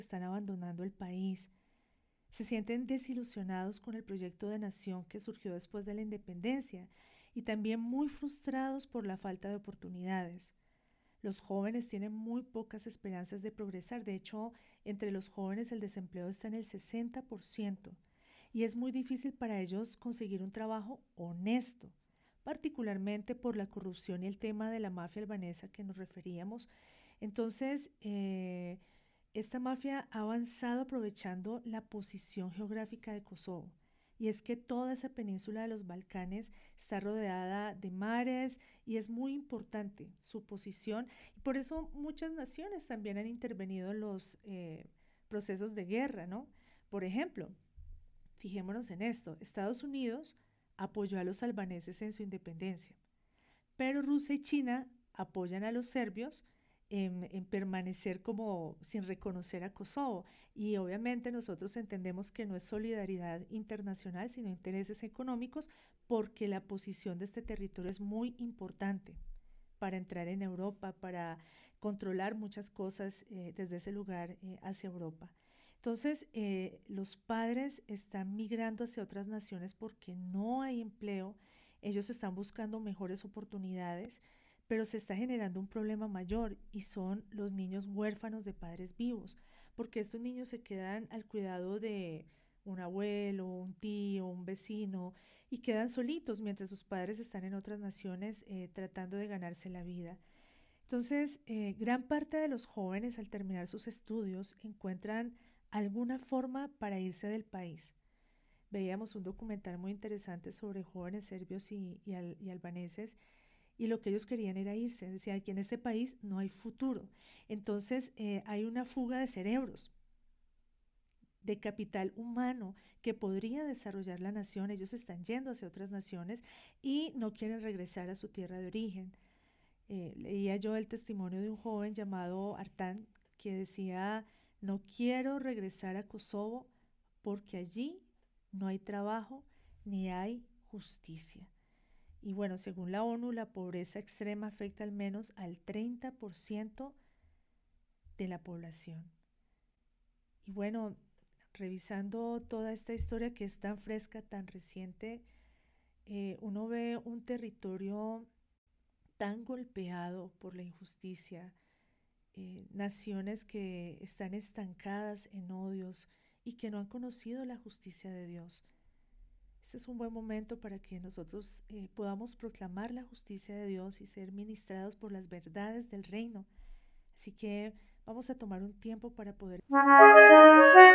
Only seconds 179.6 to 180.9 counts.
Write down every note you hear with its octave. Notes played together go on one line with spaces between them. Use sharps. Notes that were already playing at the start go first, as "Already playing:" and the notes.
C#4
C#4
G#4 E5
G#4 D#5
D#4 D#5
D#4
C#5
F#4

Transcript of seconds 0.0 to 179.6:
están abandonando el país se sienten desilusionados con el proyecto de nación que surgió después de la independencia y también muy frustrados por la falta de oportunidades. Los jóvenes tienen muy pocas esperanzas de progresar. De hecho, entre los jóvenes el desempleo está en el 60% y es muy difícil para ellos conseguir un trabajo honesto, particularmente por la corrupción y el tema de la mafia albanesa que nos referíamos. Entonces, eh, esta mafia ha avanzado aprovechando la posición geográfica de Kosovo. Y es que toda esa península de los Balcanes está rodeada de mares y es muy importante su posición. Y por eso muchas naciones también han intervenido en los eh, procesos de guerra, ¿no? Por ejemplo, fijémonos en esto, Estados Unidos apoyó a los albaneses en su independencia, pero Rusia y China apoyan a los serbios en, permanecer como sin reconocer a Kosovo. Y obviamente nosotros entendemos que no es solidaridad internacional, sino intereses económicos, porque la posición de este territorio es muy importante para entrar en Europa, para controlar muchas cosas eh, desde ese lugar eh, hacia Europa. Entonces, eh, los padres están migrando hacia otras naciones porque no hay empleo, ellos están buscando mejores oportunidades pero se está generando un problema mayor y son los niños huérfanos de padres vivos, porque estos niños se quedan al cuidado de un abuelo, un tío, un vecino y quedan solitos mientras sus padres están en otras naciones eh, tratando de ganarse la vida. Entonces, eh, gran parte de los jóvenes al terminar sus estudios encuentran alguna forma para irse del país. Veíamos un documental muy interesante sobre jóvenes serbios y albaneses y lo que ellos querían era irse. Decían que en este país no hay futuro. Entonces eh, hay una fuga de cerebros, de capital humano que podría desarrollar la nación. Ellos están yendo hacia otras naciones y no quieren regresar a su tierra de origen. Eh, leía yo el testimonio de un joven llamado Artán que decía, no quiero regresar a Kosovo porque allí no hay trabajo ni hay justicia. Y bueno, según la ONU, la pobreza extrema afecta al menos al 30% de la población. Y bueno, revisando toda esta historia que es tan fresca, tan reciente, eh, uno ve un territorio tan golpeado por la injusticia, eh, naciones que están estancadas en odios y que no han conocido la justicia de Dios. Este es un buen momento para que nosotros eh, podamos proclamar la justicia de Dios y ser ministrados por las verdades del reino. Así que vamos a tomar un tiempo para poder